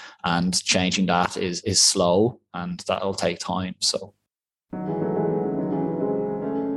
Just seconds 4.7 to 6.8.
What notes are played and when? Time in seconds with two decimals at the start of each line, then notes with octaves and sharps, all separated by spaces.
4.73 D#3 F#3
4.87 E3 G#3
5.01 F#3 A3
5.16 E3 G#3
5.30 D#3 F#3
5.43 C#3 E3
5.58 D#3 F#3
5.71 C#3 E3
5.86 C#3
6.00 G#3 C4
6.42 A3 C#4